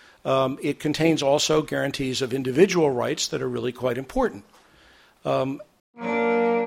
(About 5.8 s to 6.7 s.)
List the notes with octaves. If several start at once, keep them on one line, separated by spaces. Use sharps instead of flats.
F#3 A#3 D4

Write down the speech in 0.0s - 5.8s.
Um, it contains also guarantees of individual rights that are really quite important. Um,